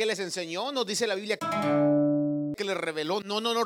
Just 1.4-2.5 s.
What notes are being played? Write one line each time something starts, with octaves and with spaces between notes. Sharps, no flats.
E4
G#3
D3